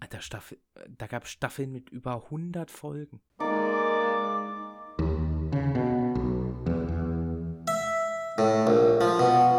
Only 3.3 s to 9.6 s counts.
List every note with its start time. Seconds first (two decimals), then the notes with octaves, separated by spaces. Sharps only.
3.40 G#3 A#3 D#4 A#4 D5 D6
4.99 D#2
5.52 C#3
5.75 B2
6.15 B1
6.66 E2
6.88 E2
7.68 E5
8.38 A2
8.67 A#1
9.01 F3
9.19 B2